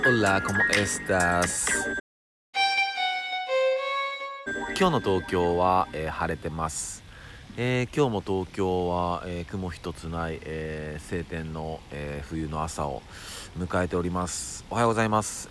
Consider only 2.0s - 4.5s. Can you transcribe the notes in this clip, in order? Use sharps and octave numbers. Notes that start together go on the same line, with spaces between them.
G5
F#5
C5
C#5